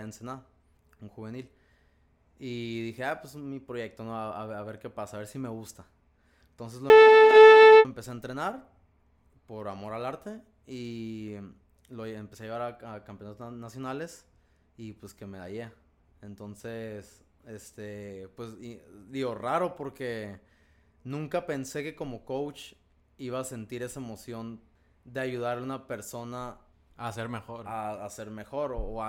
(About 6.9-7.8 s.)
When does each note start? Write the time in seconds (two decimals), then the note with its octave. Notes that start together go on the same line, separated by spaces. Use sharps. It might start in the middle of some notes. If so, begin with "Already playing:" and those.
Already playing: A4
7.32 A4